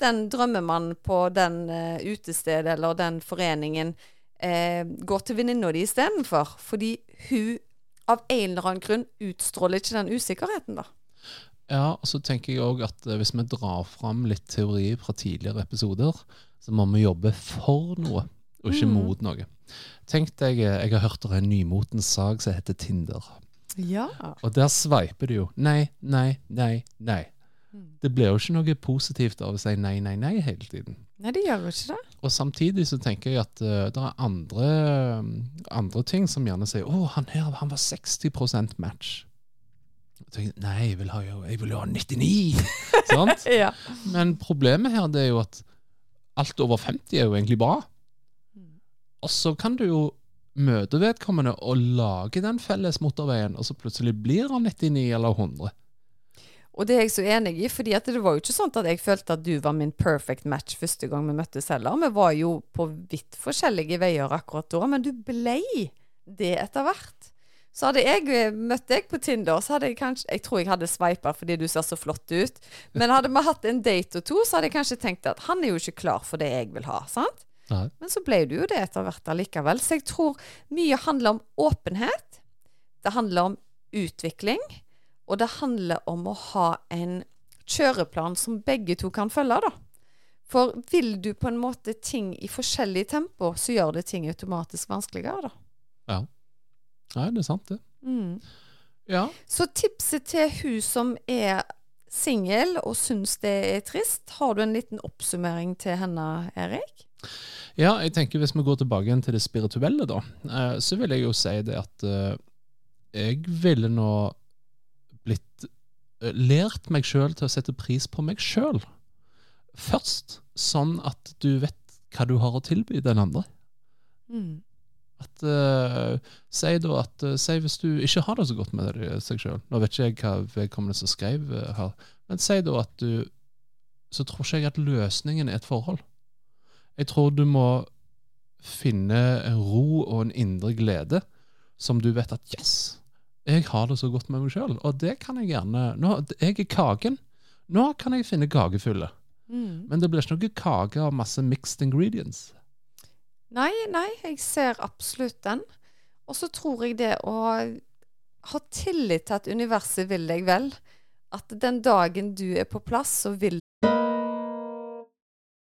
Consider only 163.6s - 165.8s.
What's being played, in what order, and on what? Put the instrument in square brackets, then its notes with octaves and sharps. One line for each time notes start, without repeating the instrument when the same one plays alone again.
[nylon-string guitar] A#3 B4 D#5